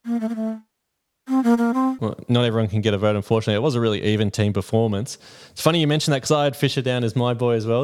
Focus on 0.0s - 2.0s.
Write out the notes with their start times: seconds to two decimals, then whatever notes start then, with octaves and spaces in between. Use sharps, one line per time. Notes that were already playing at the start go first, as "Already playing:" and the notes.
0.05 A#3
0.20 A3
0.29 A#3
0.35 A3
1.28 C4
1.44 A#3
1.58 A#3
1.74 C4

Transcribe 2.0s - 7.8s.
Well, not everyone can get a vote, unfortunately. It was a really even team performance. It's funny you mentioned that because I had Fisher down as my boy as well